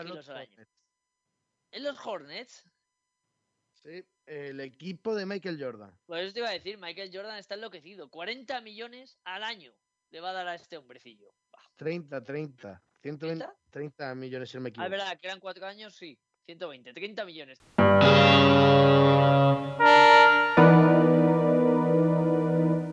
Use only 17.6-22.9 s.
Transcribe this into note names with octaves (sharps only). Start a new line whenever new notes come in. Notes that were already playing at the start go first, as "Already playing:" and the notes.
G2
C#3 G#4
D4 A#4
E3 B3 D#4 A#4 B4 D5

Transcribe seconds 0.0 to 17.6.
kilos al año. ¿En los Hornets? Sí, el equipo de Michael Jordan. Pues eso te iba a decir, Michael Jordan está enloquecido. 40 millones al año le va a dar a este hombrecillo. 30, 30. 120, 30 millones si me equivoco. Ah, verdad, que eran cuatro años, sí. 120, 30 millones.